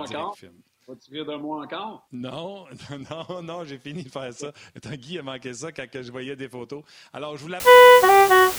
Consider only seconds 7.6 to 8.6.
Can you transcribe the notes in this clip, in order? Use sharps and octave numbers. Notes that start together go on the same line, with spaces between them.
B4
F#4
G4
F#4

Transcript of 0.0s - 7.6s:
encore? Vas-tu rire de moi encore? Non, non, non, j'ai fini de faire ça. Guy a manqué ça quand je voyais des photos. Alors, je vous la